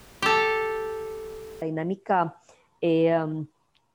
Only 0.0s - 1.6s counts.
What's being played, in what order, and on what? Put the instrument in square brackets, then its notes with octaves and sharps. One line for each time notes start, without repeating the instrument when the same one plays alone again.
[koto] G4 A4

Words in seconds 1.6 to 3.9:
dinámica eh, um,